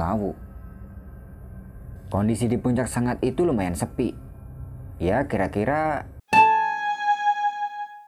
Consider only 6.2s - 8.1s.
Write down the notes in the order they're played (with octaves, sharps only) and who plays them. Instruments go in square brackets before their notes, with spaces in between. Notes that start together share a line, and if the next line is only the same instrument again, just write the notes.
[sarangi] G#5 [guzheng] A5